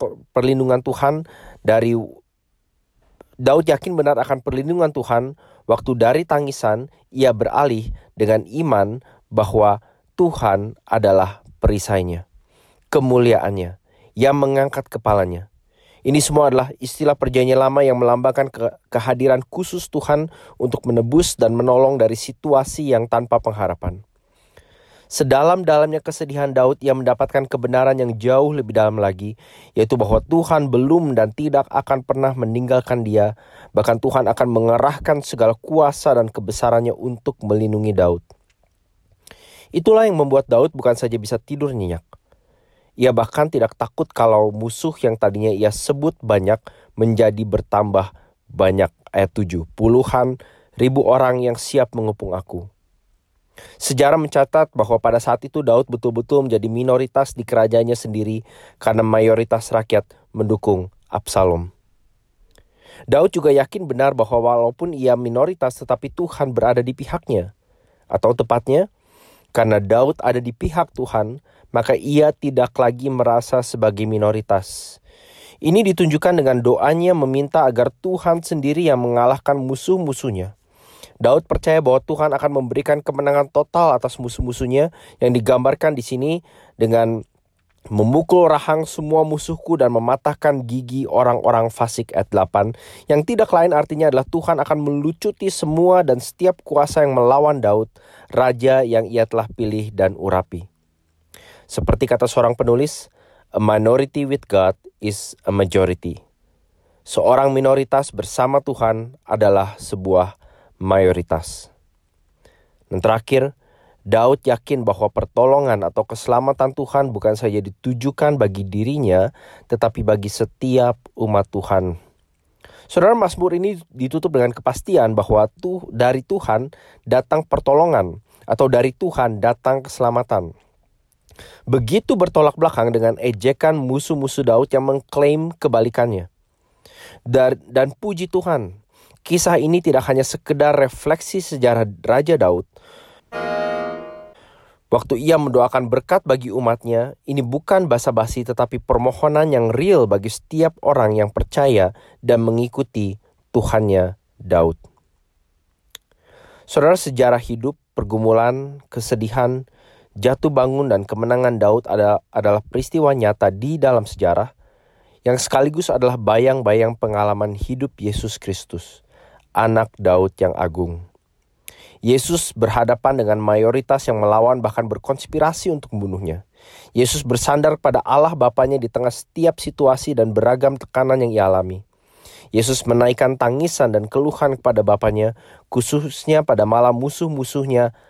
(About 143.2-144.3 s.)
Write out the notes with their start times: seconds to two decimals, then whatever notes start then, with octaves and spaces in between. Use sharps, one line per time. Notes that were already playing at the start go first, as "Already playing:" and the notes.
143.33 E2 F3 G#3 A#3 D#5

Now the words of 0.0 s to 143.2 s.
perlindungan Tuhan dari Daud yakin benar akan perlindungan Tuhan waktu dari tangisan ia beralih dengan iman bahwa Tuhan adalah perisainya, kemuliaannya, yang mengangkat kepalanya. Ini semua adalah istilah perjanjian lama yang melambangkan ke kehadiran khusus Tuhan untuk menebus dan menolong dari situasi yang tanpa pengharapan. Sedalam-dalamnya kesedihan Daud, ia mendapatkan kebenaran yang jauh lebih dalam lagi, yaitu bahwa Tuhan belum dan tidak akan pernah meninggalkan dia, bahkan Tuhan akan mengerahkan segala kuasa dan kebesarannya untuk melindungi Daud. Itulah yang membuat Daud bukan saja bisa tidur nyenyak. Ia bahkan tidak takut kalau musuh yang tadinya ia sebut banyak menjadi bertambah banyak. Ayat 7, puluhan ribu orang yang siap mengepung aku. Sejarah mencatat bahwa pada saat itu Daud betul-betul menjadi minoritas di kerajaannya sendiri karena mayoritas rakyat mendukung Absalom. Daud juga yakin benar bahwa walaupun ia minoritas tetapi Tuhan berada di pihaknya. Atau tepatnya, karena Daud ada di pihak Tuhan, maka ia tidak lagi merasa sebagai minoritas. Ini ditunjukkan dengan doanya meminta agar Tuhan sendiri yang mengalahkan musuh-musuhnya. Daud percaya bahwa Tuhan akan memberikan kemenangan total atas musuh-musuhnya yang digambarkan di sini dengan memukul rahang semua musuhku dan mematahkan gigi orang-orang fasik ayat 8 yang tidak lain artinya adalah Tuhan akan melucuti semua dan setiap kuasa yang melawan Daud, raja yang ia telah pilih dan urapi. Seperti kata seorang penulis, a minority with God is a majority. Seorang minoritas bersama Tuhan adalah sebuah mayoritas. Dan terakhir, Daud yakin bahwa pertolongan atau keselamatan Tuhan bukan saja ditujukan bagi dirinya, tetapi bagi setiap umat Tuhan. Saudara Mazmur ini ditutup dengan kepastian bahwa tuh dari Tuhan datang pertolongan atau dari Tuhan datang keselamatan. Begitu bertolak belakang dengan ejekan musuh-musuh Daud yang mengklaim kebalikannya. Dan, dan puji Tuhan, kisah ini tidak hanya sekedar refleksi sejarah Raja Daud.